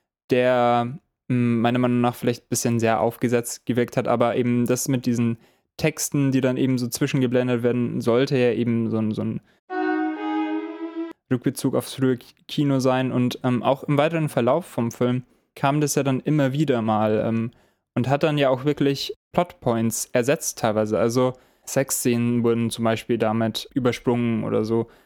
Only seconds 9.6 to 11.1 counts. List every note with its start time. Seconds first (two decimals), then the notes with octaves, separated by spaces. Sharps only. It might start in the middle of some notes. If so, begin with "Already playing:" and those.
9.70 D#4 F#4
10.16 D#4 G#4
10.60 E4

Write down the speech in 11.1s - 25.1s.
Rückbezug aufs frühe Kino sein. Und ähm, auch im weiteren Verlauf vom Film kam das ja dann immer wieder mal ähm, und hat dann ja auch wirklich Plotpoints ersetzt teilweise. Also Sexszenen wurden zum Beispiel damit übersprungen oder so.